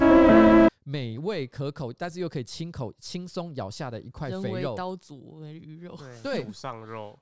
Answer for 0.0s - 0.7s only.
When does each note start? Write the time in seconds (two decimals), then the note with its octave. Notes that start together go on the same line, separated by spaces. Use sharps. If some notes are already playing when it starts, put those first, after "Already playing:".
Already playing: C#4 D#4 E4
0.10 C4
0.29 A3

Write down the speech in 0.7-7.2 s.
美味可口，但是又可以轻口轻松咬下的一块肥肉，刀俎为鱼肉，对，肚上肉。